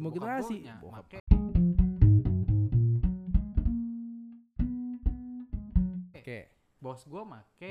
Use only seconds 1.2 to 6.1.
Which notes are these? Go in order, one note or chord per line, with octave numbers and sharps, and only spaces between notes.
G#3
F3
F#3
G#2
F#2
G#2
A#2
F#3
G#3
G#3
A#3
B3
B3
G#3
F#3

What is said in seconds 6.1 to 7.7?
make. Bos gua make.